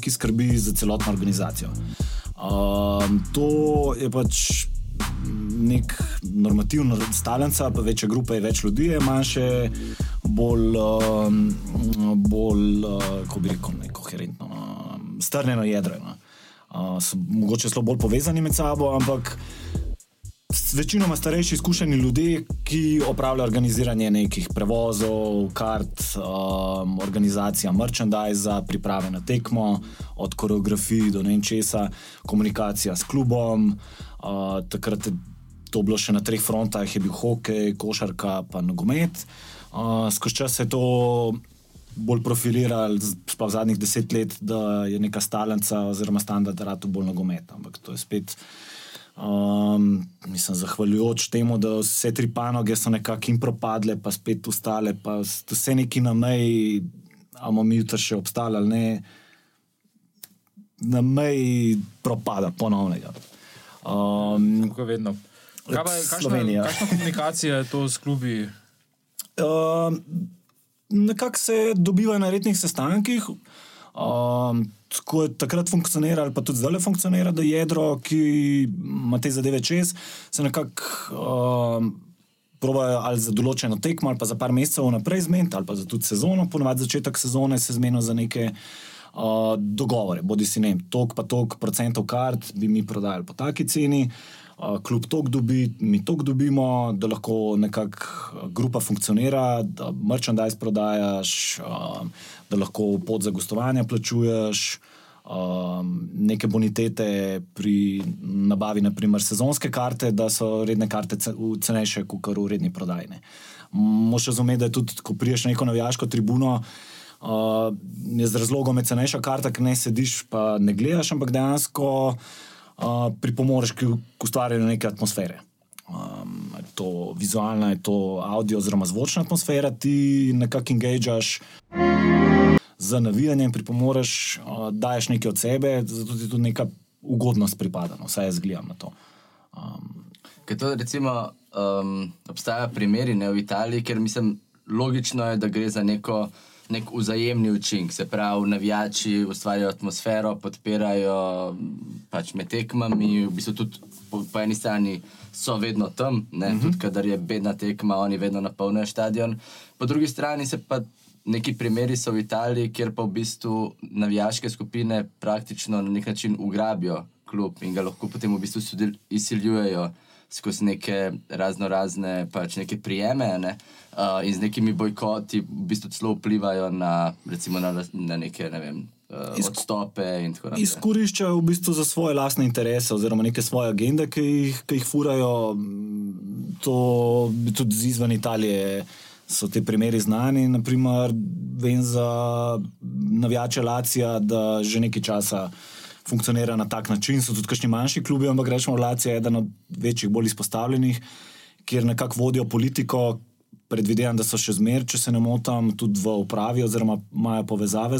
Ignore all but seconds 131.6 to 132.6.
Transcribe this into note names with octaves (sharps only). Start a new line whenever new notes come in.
E2 E3 G#3 C#4 F4
G4